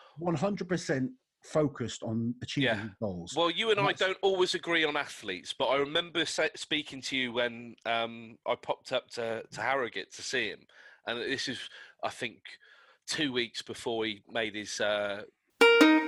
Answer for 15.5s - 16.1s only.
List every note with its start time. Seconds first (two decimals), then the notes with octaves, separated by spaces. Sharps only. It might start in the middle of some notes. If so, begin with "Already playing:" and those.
15.61 A#4
15.81 D#4